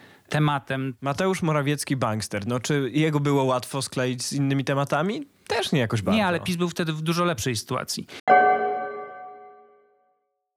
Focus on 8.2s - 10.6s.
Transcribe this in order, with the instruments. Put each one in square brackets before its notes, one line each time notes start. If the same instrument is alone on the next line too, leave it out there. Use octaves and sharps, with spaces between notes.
[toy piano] G#4 C#5 F#5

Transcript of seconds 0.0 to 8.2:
tematem. Mateusz Morawiecki bankster. No czy jego było łatwo skleić z innymi tematami? Też nie jakoś bardzo. Nie, ale PiS był wtedy w dużo lepszej sytuacji.